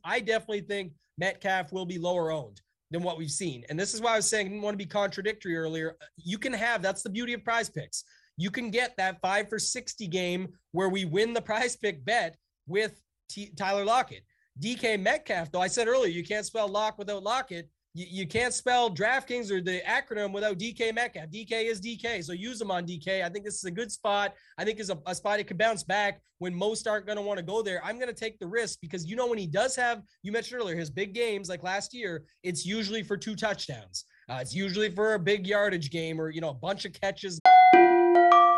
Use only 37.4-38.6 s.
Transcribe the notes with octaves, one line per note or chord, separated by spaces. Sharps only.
F#5
F4
F5
D6